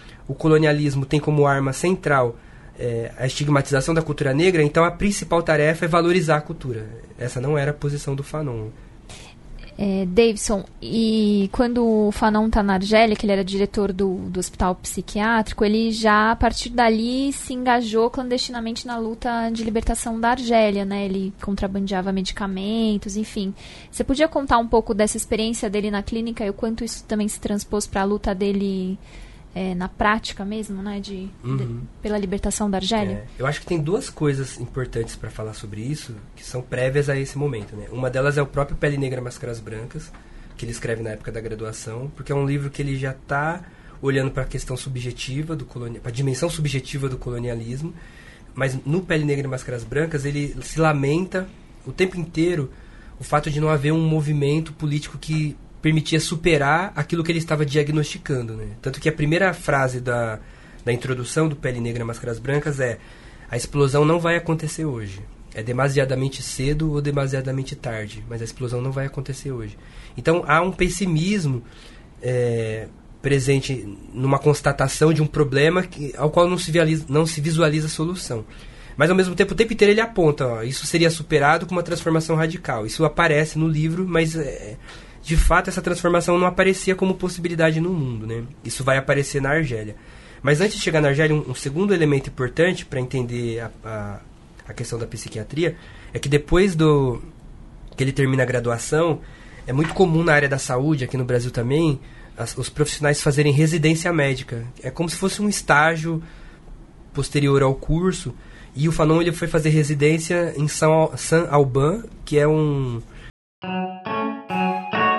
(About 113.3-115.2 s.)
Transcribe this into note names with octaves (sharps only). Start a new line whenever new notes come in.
F#3
A3 C#4
F#3 G#5
A3 D#4 F#4 C#5